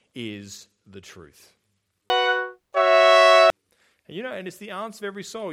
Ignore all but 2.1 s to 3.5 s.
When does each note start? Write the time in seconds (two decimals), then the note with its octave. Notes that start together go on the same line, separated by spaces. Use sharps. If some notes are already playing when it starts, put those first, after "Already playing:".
Already playing: F#4 B4 F#5
2.75 F#4 C#5 E5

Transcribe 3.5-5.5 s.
And, you know, and it's the answer of every soul.